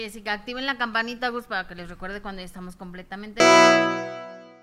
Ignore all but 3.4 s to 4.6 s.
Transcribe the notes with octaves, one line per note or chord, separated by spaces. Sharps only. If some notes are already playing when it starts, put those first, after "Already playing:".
Already playing: B2 F#3 B3 E4